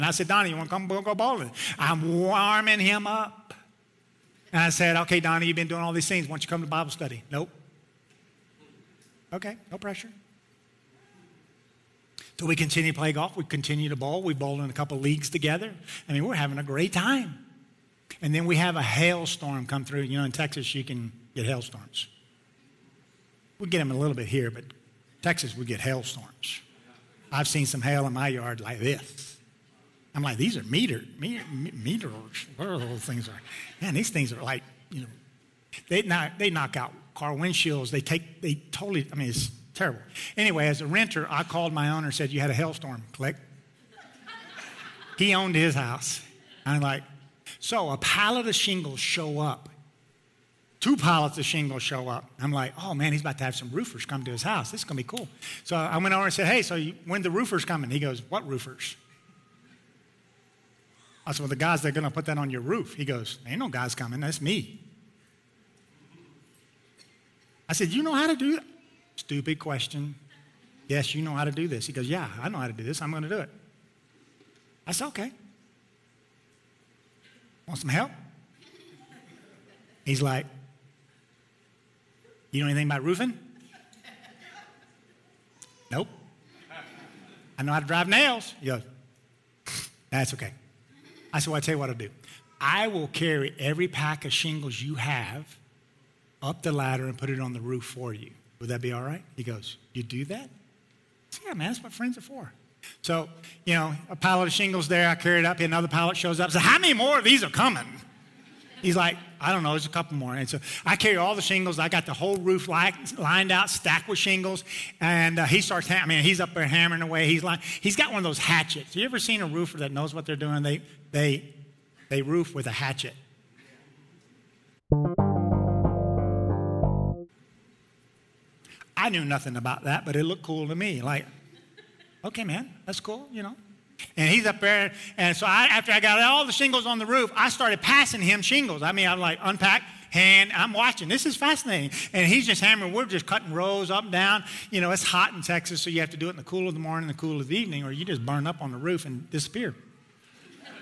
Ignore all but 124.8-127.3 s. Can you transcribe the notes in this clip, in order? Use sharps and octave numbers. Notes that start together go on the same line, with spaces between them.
D3
F3
G2 D3 G3
F3
G1 F3
F3
G1 F3
D3
G2
G1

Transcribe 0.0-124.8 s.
i said donnie you want to come go bowling? I'm warming him up. And i said okay donnie you've been doing all these things. Why don't you come to bible study? Nope. Okay no pressure. So we continue to play golf. We continue to bowl. We bowled in a couple leagues together. I mean we're having a great time. And then we have a hailstorm come through. You know in texas you can get hailstorms we get them a little bit here, but Texas, we get hailstorms. I've seen some hail in my yard like this. I'm like, these are meter, meter, meters. Whatever those things are. Man, these things are like, you know, they knock, they knock out car windshields. They take, they totally, I mean, it's terrible. Anyway, as a renter, I called my owner and said, you had a hailstorm. Click. he owned his house. I'm like, so a pallet of shingles show up two pallets of shingles show up. I'm like, oh man, he's about to have some roofers come to his house. This is going to be cool. So I went over and said, hey, so you, when the roofers coming? He goes, what roofers? I said, well, the guys that are going to put that on your roof. He goes, ain't no guys coming. That's me. I said, you know how to do that? Stupid question. Yes, you know how to do this. He goes, yeah, I know how to do this. I'm going to do it. I said, okay. Want some help? He's like, You know anything about roofing? Nope. I know how to drive nails. Goes, That's okay. I said, Well, I tell you what I'll do. I will carry every pack of shingles you have up the ladder and put it on the roof for you. Would that be all right? He goes, You do that? Said, yeah, man, that's what friends are for. So, you know, a pallet of shingles there, I carry it up, another pallet shows up. Said, How many more of these are coming? He's like, I don't know, there's a couple more. And so I carry all the shingles. I got the whole roof lined out, stacked with shingles. And uh, he starts, I mean, he's up there hammering away. He's like, he's got one of those hatchets. You ever seen a roofer that knows what they're doing? They, they, they roof with a hatchet.